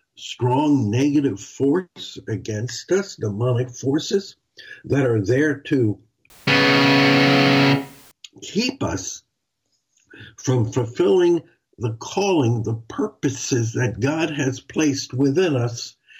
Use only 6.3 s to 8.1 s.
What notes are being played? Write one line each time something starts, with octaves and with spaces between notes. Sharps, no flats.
C#3 B3